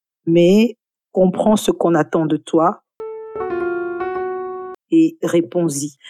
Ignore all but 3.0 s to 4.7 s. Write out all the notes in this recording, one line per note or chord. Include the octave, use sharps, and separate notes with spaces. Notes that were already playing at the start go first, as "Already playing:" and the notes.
Already playing: A4
A4
F#4
F4
F4
F#4
F#4